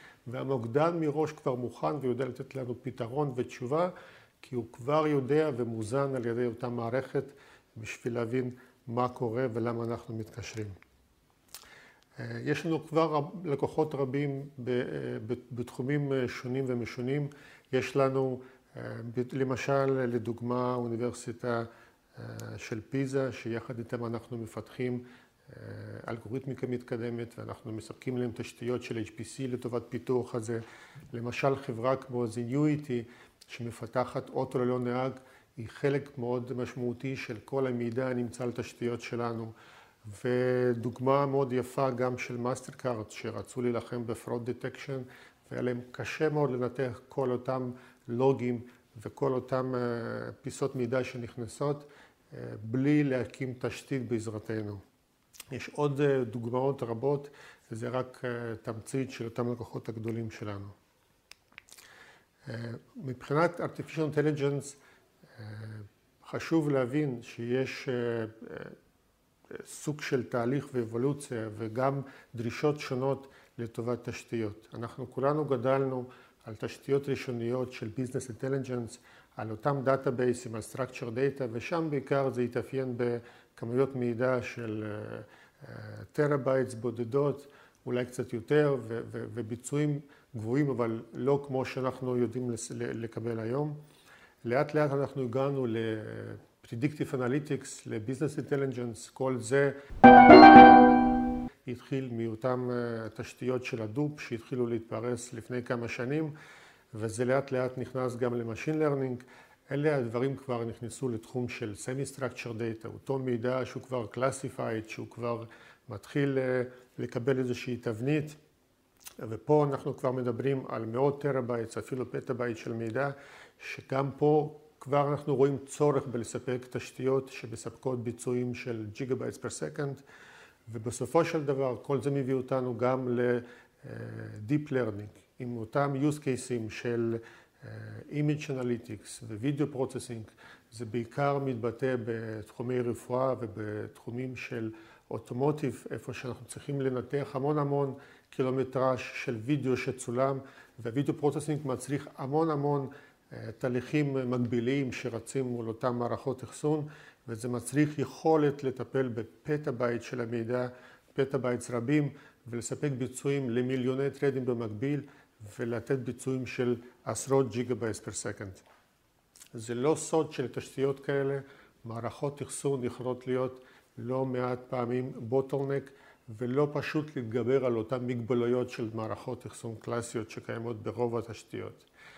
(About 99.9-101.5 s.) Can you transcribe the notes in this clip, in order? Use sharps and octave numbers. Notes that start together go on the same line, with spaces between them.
B3 G5
F#5
D#4 F#4 F5
G5
B3 G5